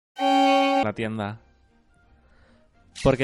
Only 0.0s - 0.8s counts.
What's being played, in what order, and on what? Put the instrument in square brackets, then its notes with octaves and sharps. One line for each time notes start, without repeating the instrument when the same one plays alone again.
[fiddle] C#4 G5